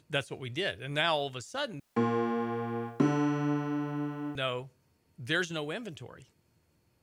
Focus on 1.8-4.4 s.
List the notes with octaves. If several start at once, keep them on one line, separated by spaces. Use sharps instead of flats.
A#2
D3